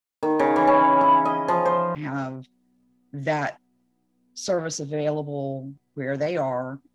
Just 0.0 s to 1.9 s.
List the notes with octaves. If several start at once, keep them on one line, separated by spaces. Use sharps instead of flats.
D#3
C#3
E3
C#4
E4
D#5
F3
C5